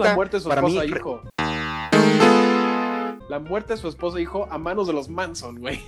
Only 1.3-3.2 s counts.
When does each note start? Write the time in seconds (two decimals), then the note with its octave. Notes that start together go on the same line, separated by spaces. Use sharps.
1.39 D#2
1.92 D#3 G#3 A3
2.20 G#3 B3 F4 G#4 A4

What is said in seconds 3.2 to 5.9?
La muerte de su esposa e hijo a manos de los Manson, güey.